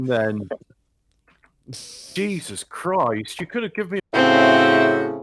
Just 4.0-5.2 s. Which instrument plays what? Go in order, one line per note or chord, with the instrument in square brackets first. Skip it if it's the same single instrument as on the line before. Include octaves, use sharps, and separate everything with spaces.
[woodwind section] A2 C#3 [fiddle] C4 [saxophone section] F#4 C5 E5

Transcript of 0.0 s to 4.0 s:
then, Jesus Christ, you could have given me